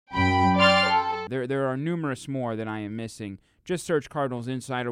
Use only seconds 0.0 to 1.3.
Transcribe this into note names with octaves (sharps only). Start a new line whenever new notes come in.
F#2 G5 B5
D5 G5 C6 F6 A6
A4